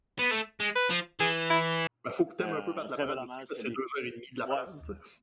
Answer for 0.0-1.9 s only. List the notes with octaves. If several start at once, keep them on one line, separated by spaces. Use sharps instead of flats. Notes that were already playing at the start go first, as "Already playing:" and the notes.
B3
A3
G#3
B4
F3
E3 G#4
E4